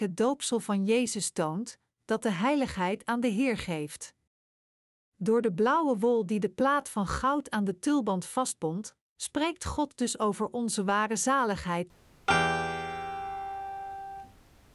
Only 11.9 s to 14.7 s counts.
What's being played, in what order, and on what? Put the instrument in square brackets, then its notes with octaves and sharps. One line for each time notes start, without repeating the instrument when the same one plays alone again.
[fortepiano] E2 F6 [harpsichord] G4 G5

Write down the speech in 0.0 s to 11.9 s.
het doopsel van Jezus toont, dat de heiligheid aan de Heer geeft. Door de blauwe wol die de plaat van goud aan de tulband vastbond, spreekt God dus over onze ware zaligheid